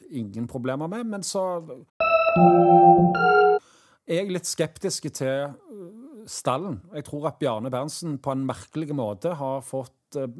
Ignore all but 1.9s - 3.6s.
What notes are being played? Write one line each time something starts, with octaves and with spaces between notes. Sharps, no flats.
E5 E6
F3 D5 G5
G#4 A#4 F#5 F6